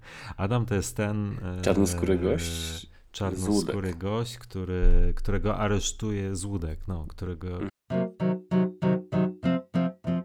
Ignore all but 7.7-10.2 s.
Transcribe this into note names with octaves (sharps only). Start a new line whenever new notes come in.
C3 F#3 A#3
C3 D#3 F#3
C3 D#3 F#3
C3 D#3 F#3
C3 D#3 F#3
C3 F3 C4
C3 F3 C4
C3 F3 C4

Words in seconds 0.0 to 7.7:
Adam to jest ten. e, Czarnoskóry gość? Czarnoskóry gość, który, którego aresztuje Złudek, no, którego, Mhm.